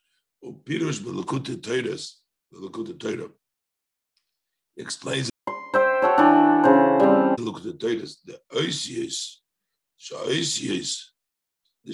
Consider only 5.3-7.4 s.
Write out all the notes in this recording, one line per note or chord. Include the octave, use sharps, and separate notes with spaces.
C6
C5 E5 G5
F#4 A4 C#5
E3 D4
C#3 C5
G3 C4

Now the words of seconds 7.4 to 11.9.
in Lakut Teiras, the Oisius, Shaoisius, the